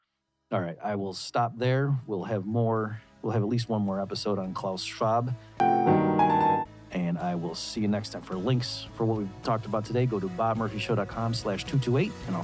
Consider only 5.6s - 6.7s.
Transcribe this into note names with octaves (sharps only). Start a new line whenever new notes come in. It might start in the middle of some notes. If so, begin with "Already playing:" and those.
Already playing: C3 F3 A3 F#5 G5
G2 D#3 F#3 A#3
G#5
A5
A5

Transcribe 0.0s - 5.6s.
All right, I will stop there. We'll have more, we'll have at least one more episode on Klaus Schwab.